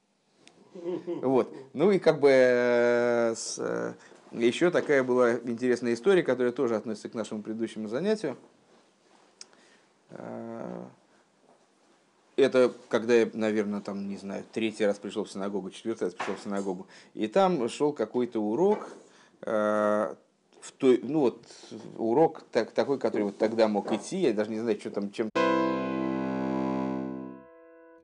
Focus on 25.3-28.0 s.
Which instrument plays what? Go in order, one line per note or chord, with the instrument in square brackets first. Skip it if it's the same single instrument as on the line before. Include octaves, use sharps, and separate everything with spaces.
[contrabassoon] C2 [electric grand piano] E4 B4 C5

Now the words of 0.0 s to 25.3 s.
Вот. Ну и как бы э, с, э, еще такая была интересная история, которая тоже относится к нашему предыдущему занятию. Это когда я, наверное, там, не знаю, третий раз пришел в синагогу, четвертый раз пришел в синагогу. И там шел какой-то урок в той, ну вот урок так, такой, который вот тогда мог идти, я даже не знаю, что там, чем